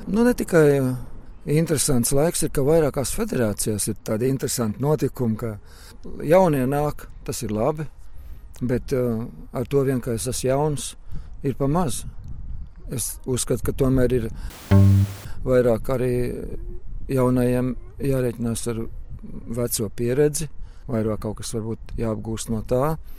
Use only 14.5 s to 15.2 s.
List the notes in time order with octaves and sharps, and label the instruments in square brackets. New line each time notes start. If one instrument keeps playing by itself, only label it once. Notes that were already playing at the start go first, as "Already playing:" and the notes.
[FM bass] G2